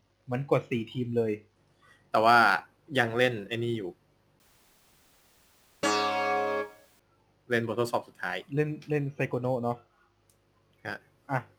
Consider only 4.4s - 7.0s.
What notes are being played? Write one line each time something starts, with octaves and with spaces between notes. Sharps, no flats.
G#2 C#4